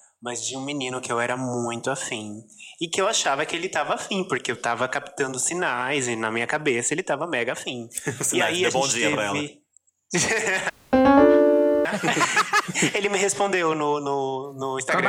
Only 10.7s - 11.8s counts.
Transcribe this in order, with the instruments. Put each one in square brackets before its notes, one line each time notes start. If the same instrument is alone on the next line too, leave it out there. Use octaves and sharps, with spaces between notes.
[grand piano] C4
C#4
[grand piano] D4 [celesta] F4 A4 D5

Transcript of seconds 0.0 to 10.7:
Mas de um menino que eu era muito afim. E que eu achava que ele tava afim, porque eu tava captando sinais e na minha cabeça ele tava mega afim. e Sinais, aí dê a bom gente dia pra teve...